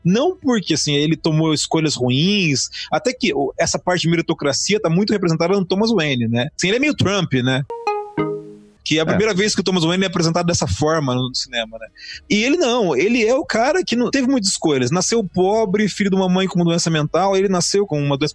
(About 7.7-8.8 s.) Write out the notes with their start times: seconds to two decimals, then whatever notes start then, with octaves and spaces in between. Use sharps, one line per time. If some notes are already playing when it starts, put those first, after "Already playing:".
Already playing: A#4
7.87 G#4
8.18 D#3 G#3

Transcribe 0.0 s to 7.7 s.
Não porque assim, ele tomou escolhas ruins, até que essa parte de meritocracia tá muito representada no Thomas Wayne, né? Assim, ele é meio Trump, né?